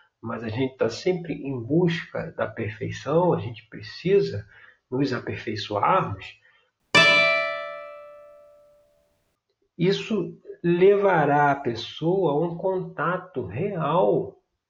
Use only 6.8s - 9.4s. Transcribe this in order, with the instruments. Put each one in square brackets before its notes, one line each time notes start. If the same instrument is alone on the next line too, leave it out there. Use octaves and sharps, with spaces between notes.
[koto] D5 E5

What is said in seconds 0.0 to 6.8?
mas a gente está sempre em busca da perfeição, a gente precisa nos aperfeiçoarmos.